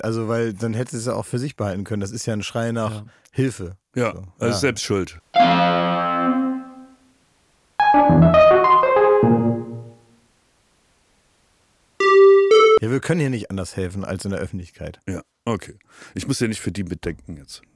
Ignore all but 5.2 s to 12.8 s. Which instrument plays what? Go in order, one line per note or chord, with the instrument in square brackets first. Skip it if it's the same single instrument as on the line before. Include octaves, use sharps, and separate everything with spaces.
[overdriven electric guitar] C4 F5
[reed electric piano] G#5
D4
E2
E5
D#5
F#4
C6
C5
G#4
A#2
[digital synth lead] G4
A4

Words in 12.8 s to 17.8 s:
Ja, wir können hier nicht anders helfen als in der Öffentlichkeit. Ja, okay. Ich muss ja nicht für die bedenken jetzt.